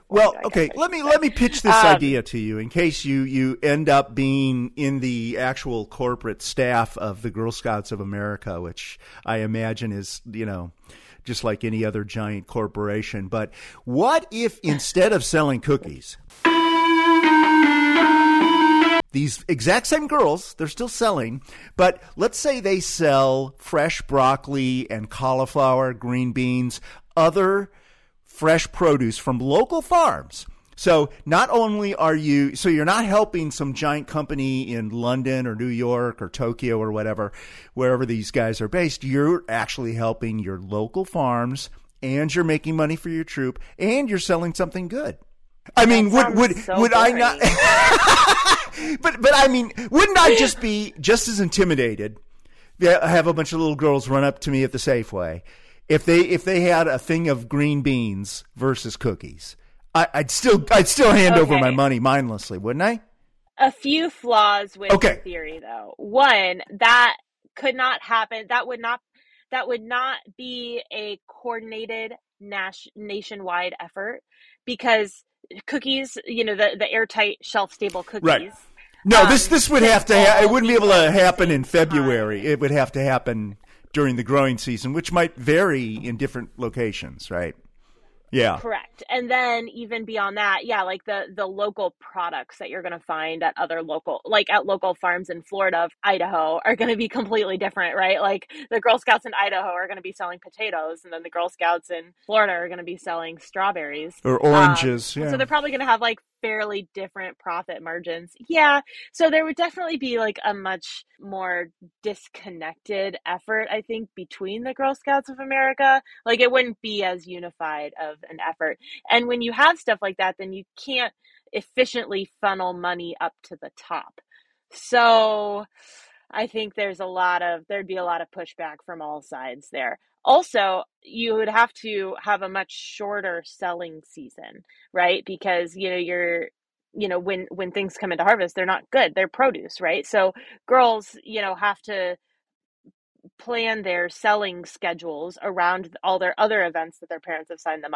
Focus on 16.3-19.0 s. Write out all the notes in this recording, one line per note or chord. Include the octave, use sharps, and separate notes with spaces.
E4
D#4
D#4
D4
E4
D#4
E4
D#4
E4